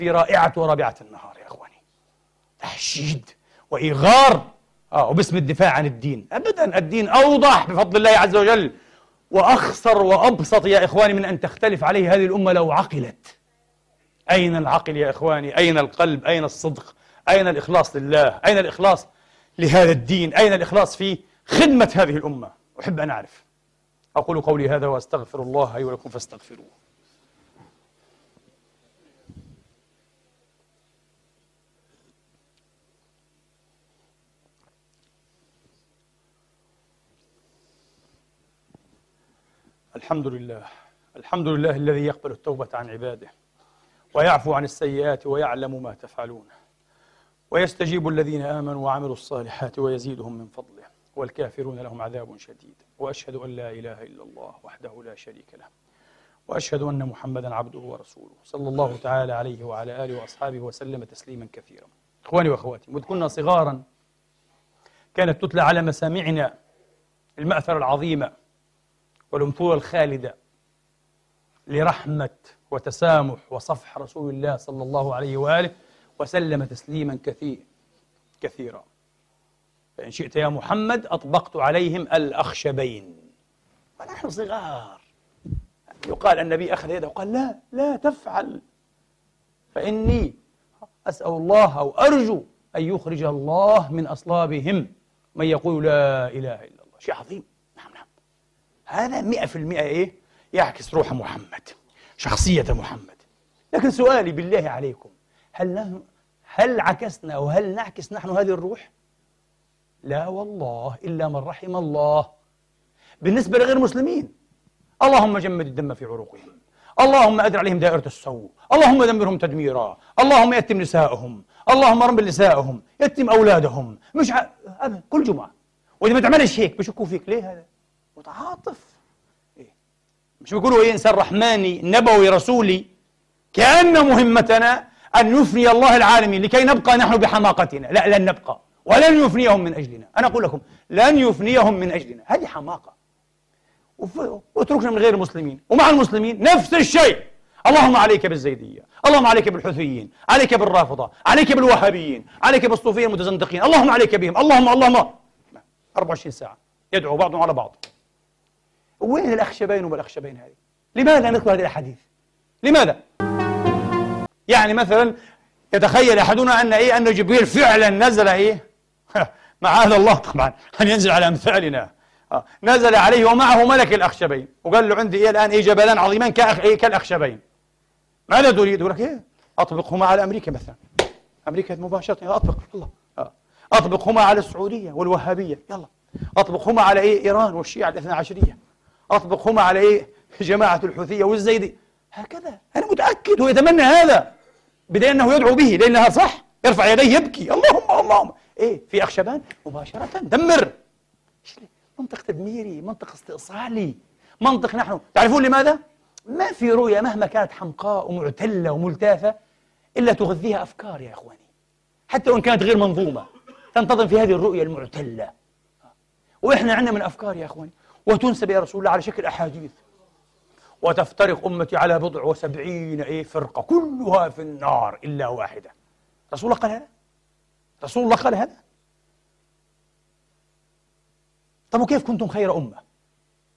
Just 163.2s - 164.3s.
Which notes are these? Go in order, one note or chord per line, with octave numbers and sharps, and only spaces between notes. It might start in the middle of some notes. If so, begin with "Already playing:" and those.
Already playing: G#2 E3 G3 E4 G4 G#4
F#4
A#1 A#2 F#3 A#3 F4
F4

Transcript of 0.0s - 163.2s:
في رائعة ورابعة النهار يا أخواني. تحشيد وإيغار آه وباسم الدفاع عن الدين. أبدا الدين أوضح بفضل الله عز وجل. وأخسر وأبسط يا إخواني من أن تختلف عليه هذه الأمة لو عقلت. أين العقل يا إخواني؟ أين القلب؟ أين الصدق؟ أين الإخلاص لله؟ أين الإخلاص لهذا الدين؟ أين الإخلاص في خدمة هذه الأمة؟ أحب أن أعرف. أقول قولي هذا وأستغفر الله لي ولكم فاستغفروه. الحمد لله الحمد لله الذي يقبل التوبة عن عباده ويعفو عن السيئات ويعلم ما تفعلون ويستجيب الذين آمنوا وعملوا الصالحات ويزيدهم من فضله والكافرون لهم عذاب شديد وأشهد أن لا إله إلا الله وحده لا شريك له وأشهد أن محمدا عبده ورسوله صلى الله تعالى عليه وعلى آله وأصحابه وسلم تسليما كثيرا. إخواني وأخواتي مذ كنا صغارا كانت تتلى على مسامعنا المأثرة العظيمة والأمثلة الخالدة لرحمة وتسامح وصفح رسول الله صلى الله عليه وآله وسلم تسليما كثير كثيرا. فإن شئت يا محمد أطبقت عليهم الأخشبين. ونحن صغار. يقال النبي أخذ يده وقال لا لا تفعل. فإني أسأل الله أو أرجو أن يخرج الله من أصلابهم. من يقول لا إله إلا الله. شيء عظيم. هذا مئة في المئة إيه؟ يعكس روح محمد شخصية محمد. لكن سؤالي بالله عليكم هل نحن هل عكسنا وهل نعكس نحن هذه الروح؟ لا والله إلا من رحم الله. بالنسبة لغير المسلمين اللهم جمد الدم في عروقهم اللهم أدر عليهم دائرة السوء اللهم دمرهم تدميرا اللهم يتم نسائهم اللهم رمل نسائهم يتم أولادهم. مش ع... كل جمعة. وإذا ما تعملش هيك بشكوا فيك ليه هذا؟ متعاطف. إيه؟ مش بيقولوا إيه إنسان رحماني نبوي رسولي. كأن مهمتنا أن يفني الله العالمين لكي نبقى نحن بحماقتنا. لا لن نبقى. ولن يفنيهم من أجلنا. أنا أقول لكم لن يفنيهم من أجلنا. هذه حماقة. واتركنا من غير المسلمين ومع المسلمين نفس الشيء. اللهم عليك بالزيدية. اللهم عليك بالحوثيين عليك بالرافضة. عليك بالوهابيين. عليك بالصوفية المتزندقين. اللهم عليك بهم. اللهم اللهم. 24 ساعة. يدعو بعضهم على بعض. وين الأخشبين وما الأخشبين هذه؟ لماذا نذكر هذه الأحاديث؟ لماذا؟